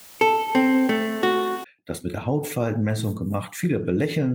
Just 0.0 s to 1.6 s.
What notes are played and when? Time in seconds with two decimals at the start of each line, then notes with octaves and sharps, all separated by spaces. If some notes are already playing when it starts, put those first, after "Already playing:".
0.21 A4
0.55 C4
0.89 A3
1.23 F#4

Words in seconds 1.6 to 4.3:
das mit der Hautfaltenmessung gemacht. Viele belächeln